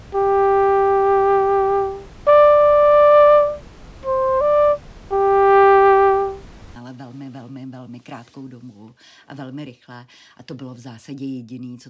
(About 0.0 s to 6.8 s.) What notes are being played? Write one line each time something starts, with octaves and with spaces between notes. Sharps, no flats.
G4
D5
C5
D5
G4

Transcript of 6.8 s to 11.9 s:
ale velmi, velmi, velmi krátkou dobu a velmi rychle. A to bylo v zásadě jediný, co